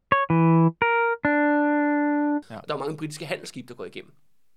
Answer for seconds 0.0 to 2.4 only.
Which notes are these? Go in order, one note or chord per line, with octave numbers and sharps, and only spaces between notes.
C#5
E3
A#4
D4